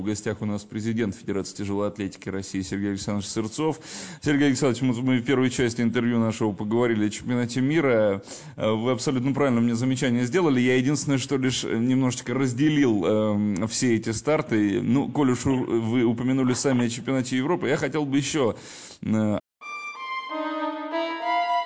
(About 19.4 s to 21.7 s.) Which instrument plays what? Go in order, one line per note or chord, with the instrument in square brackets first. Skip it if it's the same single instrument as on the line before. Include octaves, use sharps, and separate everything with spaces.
[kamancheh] D6
C6
D4 D#4
E4 A#5
F5 B5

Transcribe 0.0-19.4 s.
гостях у нас президент Федерации тяжелой атлетики России Сергей Александрович Сырцов. Сергей Александрович, мы в первой части интервью нашего поговорили о чемпионате мира. Вы абсолютно правильно мне замечание сделали. Я единственное, что лишь немножечко разделил э, все эти старты. Ну, коль уж вы упомянули сами о чемпионате Европы, я хотел бы еще, э,